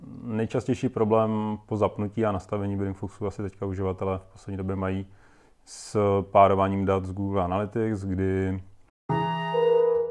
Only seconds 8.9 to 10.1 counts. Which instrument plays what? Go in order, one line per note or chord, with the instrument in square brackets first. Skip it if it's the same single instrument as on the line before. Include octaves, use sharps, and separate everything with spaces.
[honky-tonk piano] E3 G#4 [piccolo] A#5
[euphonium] A#4 [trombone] B4